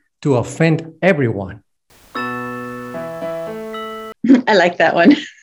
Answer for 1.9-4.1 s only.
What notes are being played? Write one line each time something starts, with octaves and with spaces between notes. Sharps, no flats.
B2 B3 C#6 E6 A6 E7
E3 E4
E3 E4
A3
E6 B6 F#7